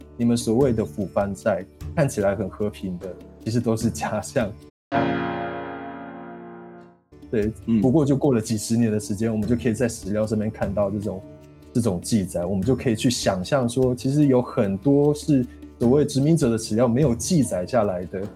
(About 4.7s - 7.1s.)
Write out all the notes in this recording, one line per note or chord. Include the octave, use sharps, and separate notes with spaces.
F2 A#2 C#3